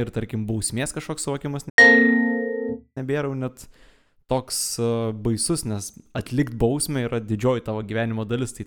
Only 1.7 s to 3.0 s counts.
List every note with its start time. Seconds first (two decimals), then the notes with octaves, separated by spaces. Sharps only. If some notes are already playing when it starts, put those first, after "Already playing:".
1.78 A#3 C4 A4 A#6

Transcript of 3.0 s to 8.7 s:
nebėra net toks uh, baisus, nes atlikti bausmę yra didžioji tavo gyvenimo dalis, tai